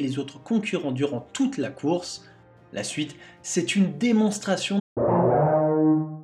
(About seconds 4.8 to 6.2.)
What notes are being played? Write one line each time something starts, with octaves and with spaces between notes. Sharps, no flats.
A#2
F3
B2
D3
D#3